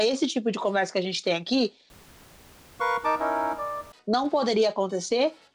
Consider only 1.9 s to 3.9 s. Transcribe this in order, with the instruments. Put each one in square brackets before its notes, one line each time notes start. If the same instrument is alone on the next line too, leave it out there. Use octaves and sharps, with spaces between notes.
[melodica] A#4 B4 F5 C#6
D#4 A#4 A5 D6
C#4 D#4 E4 A#4
D5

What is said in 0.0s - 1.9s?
Esse tipo de conversa que a gente tem aqui